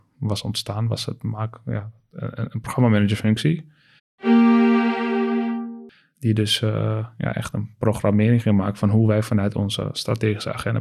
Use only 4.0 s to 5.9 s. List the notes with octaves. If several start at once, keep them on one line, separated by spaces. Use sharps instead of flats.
A#3 G4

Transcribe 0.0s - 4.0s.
was ontstaan, was het maken, ja, een, een programmamanagerfunctie.